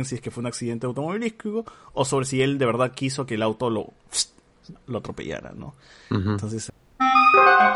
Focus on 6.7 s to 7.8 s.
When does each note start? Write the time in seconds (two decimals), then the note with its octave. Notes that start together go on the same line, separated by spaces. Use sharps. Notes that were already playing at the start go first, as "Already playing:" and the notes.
7.00 C4
7.15 D#6
7.34 G4 C5
7.46 F#5
7.60 G#3 F#5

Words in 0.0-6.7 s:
si es que fue un accidente automovilístico o sobre si él de verdad quiso que el auto lo, lo atropellara, ¿no? Entonces